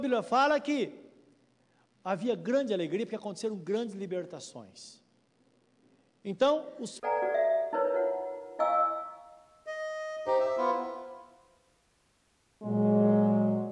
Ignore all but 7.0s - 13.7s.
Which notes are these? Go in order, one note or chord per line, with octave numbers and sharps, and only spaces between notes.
A4 B4 D5 F#5 G#5 A#5
F#4 G4 A4 D5
E5
D#4 E4 A#4 B4 C#5
F4 F#5
E4 D#5 F5 G#5 C#6 E6
D#5
D#4 G4 C5
E5
B3 E4 F4
A#2 F#3 G#3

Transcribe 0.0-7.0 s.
Bíblia fala que havia grande alegria porque aconteceram grandes libertações. Então, os